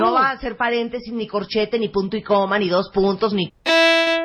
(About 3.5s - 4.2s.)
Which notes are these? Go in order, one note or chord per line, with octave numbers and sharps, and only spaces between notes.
E4